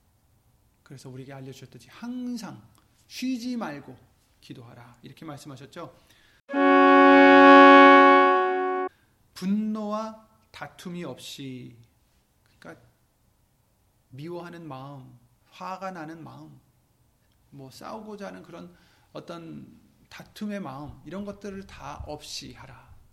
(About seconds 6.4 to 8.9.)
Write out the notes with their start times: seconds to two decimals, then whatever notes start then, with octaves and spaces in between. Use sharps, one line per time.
6.54 C#4 F#4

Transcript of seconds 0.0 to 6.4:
그래서 우리에게 알려주셨듯이 항상 쉬지 말고 기도하라. 이렇게 말씀하셨죠.